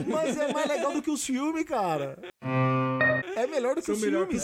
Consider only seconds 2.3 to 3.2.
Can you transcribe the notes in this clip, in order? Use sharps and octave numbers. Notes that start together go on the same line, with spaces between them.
C3
D#5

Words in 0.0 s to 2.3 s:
Mas é mais legal do que os filmes, cara.